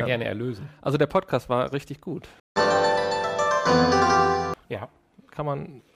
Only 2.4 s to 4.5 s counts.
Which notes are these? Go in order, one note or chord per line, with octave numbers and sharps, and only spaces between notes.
G2 F3 A3 D4 A5
G5
A5
B5
A5
E5
D5
C5
F2 E3 B3 B4
G4
F4
G4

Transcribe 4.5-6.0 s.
Ja. Kann man